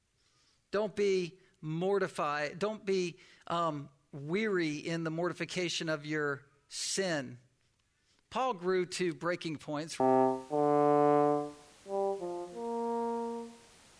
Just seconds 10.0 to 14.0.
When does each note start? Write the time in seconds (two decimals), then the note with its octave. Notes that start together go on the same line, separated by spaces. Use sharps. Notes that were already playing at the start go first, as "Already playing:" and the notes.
Already playing: C3
10.53 D3
11.88 G3
12.21 F3
12.54 A#3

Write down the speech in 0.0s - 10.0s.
Don't be mortified. Don't be um, weary in the mortification of your sin. Paul grew to breaking points.